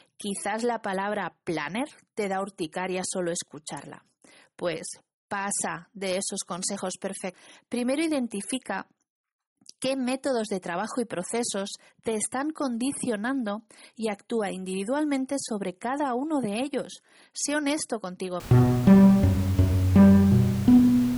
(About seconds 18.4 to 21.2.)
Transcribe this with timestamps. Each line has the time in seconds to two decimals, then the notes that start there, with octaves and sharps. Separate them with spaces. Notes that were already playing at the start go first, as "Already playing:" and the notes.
18.51 B2
18.87 G3
19.23 F#2
19.59 F#2
19.96 G3
20.31 B2
20.68 B3